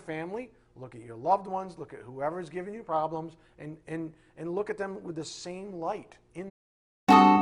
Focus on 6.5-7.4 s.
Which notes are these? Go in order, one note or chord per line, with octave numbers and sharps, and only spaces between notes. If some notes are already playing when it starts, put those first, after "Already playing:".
G3 C4 D4 F#4 A4 D#6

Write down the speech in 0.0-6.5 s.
family, look at your loved ones, look at whoever is giving you problems, and, and, and look at them with the same light, in